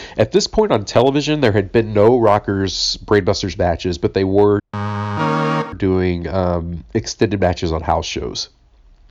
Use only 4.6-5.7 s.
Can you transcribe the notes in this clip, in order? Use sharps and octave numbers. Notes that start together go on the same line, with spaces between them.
G#2
D#3 A#3 C#4